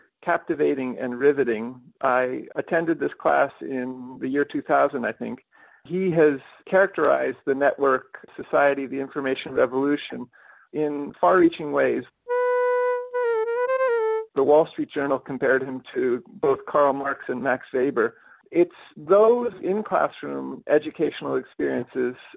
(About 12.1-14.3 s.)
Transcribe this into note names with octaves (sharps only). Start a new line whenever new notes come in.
B4
B4
A#4
A4
A#4
B4
C5
C5
A#4
A4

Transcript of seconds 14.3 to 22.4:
The Wall Street Journal compared him to both Karl Marx and Max Weber. It's those in-classroom educational experiences,